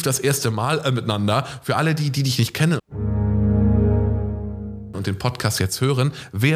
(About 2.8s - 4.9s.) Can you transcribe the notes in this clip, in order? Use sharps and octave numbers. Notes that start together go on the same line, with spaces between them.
D2 G#2 G#3 A#3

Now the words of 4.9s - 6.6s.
und den Podcast jetzt hören, wer